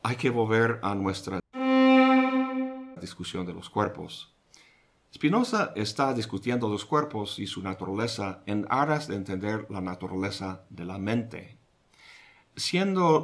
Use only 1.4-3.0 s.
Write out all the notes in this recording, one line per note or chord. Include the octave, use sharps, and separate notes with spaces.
C4